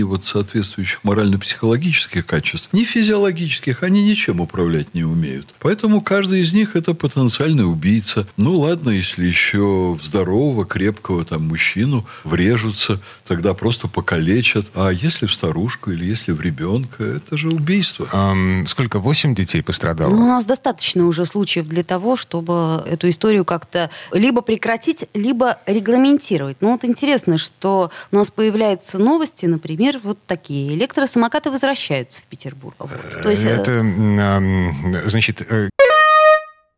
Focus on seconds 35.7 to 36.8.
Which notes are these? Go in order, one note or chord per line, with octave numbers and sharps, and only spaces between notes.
C#5
B4
D#5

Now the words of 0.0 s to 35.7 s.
вот соответствующих морально-психологических качеств, ни физиологических, они ничем управлять не умеют. Поэтому каждый из них это потенциальный убийца. Ну, ладно, если еще в здорового, крепкого там мужчину врежутся, тогда просто покалечат. А если в старушку или если в ребенка, это же убийство. А, сколько? Восемь детей пострадало? Ну, у нас достаточно уже случаев для того, чтобы эту историю как-то либо прекратить, либо регламентировать. Ну, вот интересно, что у нас появляются новости, например, вот такие. Электросамокаты возвращаются в Петербург. Вот. То есть... Это, значит, э,